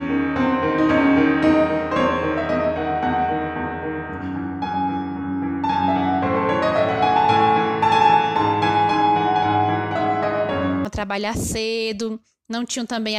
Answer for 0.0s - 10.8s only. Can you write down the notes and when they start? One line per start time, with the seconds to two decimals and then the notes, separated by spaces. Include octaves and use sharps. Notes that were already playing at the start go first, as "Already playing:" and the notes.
Already playing: E2 C#4
0.09 D#3
0.36 E2 C4
0.62 D#3
0.78 D#4
0.89 E2 C#4
1.16 D#3
1.42 E2 D#4
1.69 D#3
1.91 C5
1.96 E2 C#5
2.23 D#3
2.37 E5
2.49 E2 D#5
2.76 D#3 F#5
3.02 E2 F#5
3.29 D#3
3.56 E2
3.83 D#3
4.09 F#2
4.36 E3
4.62 F#2 G#5
4.89 E3
5.16 F#2
5.42 E3
5.64 A5
5.69 F#2 G#5
5.88 E5
5.96 E3 F#5
6.22 A2 C5
6.36 A4
6.49 E3 C#5
6.62 D#5
6.75 A2 E5
6.89 F#5
7.02 E3 G#5
7.16 A5
7.29 A2 G#5
7.56 E3
7.82 A2 A5
7.92 G#5
8.01 A5
8.09 E3
8.35 G#2 A5
8.62 E3 G#5
8.89 G#2 G#5
9.16 E3 F#5
9.36 G#5
9.42 G#2 F#5
9.68 E3
9.91 F#5
9.95 G#2 E5
10.22 E3 D#5
10.49 F#2 C#5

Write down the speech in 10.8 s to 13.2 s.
a trabalhar cedo, não tinham também